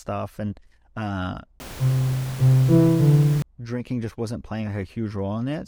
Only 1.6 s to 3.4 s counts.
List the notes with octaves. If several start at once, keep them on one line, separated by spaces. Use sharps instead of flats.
C3
C3
E3
D3